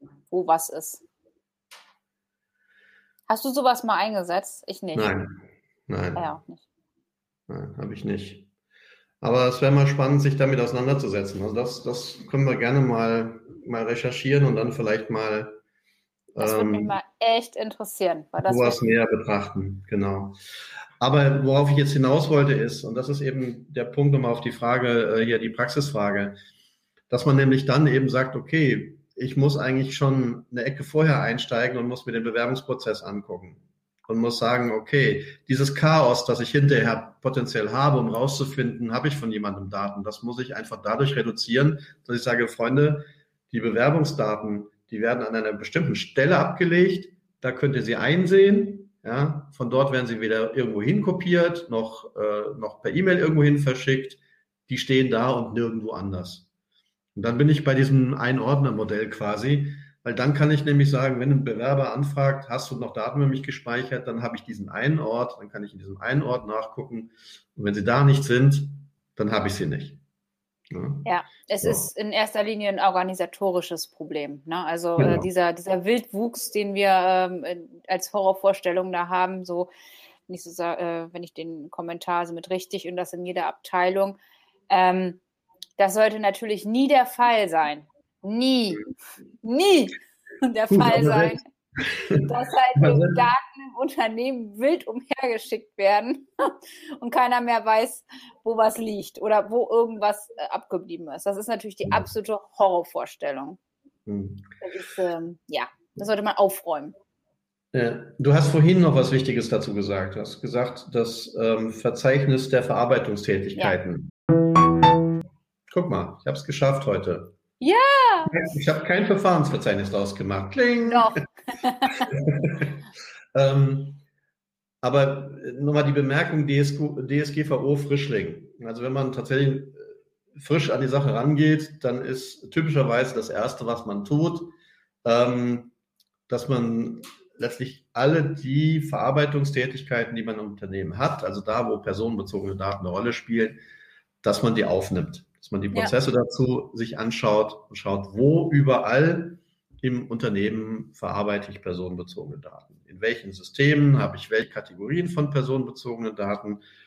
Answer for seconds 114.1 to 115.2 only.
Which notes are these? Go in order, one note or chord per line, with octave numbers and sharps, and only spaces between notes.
E3
E2 C#6
E3 A5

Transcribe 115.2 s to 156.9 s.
Ja. Guck mal, ich habe es geschafft heute. Ja! Ich habe kein Verfahrensverzeichnis daraus gemacht. Kling! Doch. ähm, aber nochmal die Bemerkung DSG, DSGVO Frischling. Also wenn man tatsächlich äh, frisch an die Sache rangeht, dann ist typischerweise das Erste, was man tut, ähm, dass man letztlich alle die Verarbeitungstätigkeiten, die man im Unternehmen hat, also da, wo personenbezogene Daten eine Rolle spielen, dass man die aufnimmt dass man die Prozesse ja. dazu sich anschaut und schaut, wo überall im Unternehmen verarbeite ich personenbezogene Daten. In welchen Systemen habe ich welche Kategorien von personenbezogenen Daten